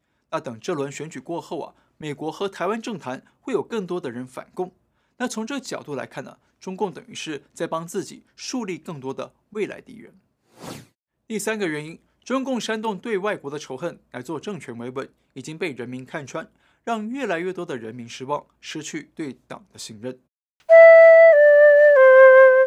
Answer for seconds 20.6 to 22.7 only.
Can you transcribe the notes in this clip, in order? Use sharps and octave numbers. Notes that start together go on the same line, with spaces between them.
E5
D5
C5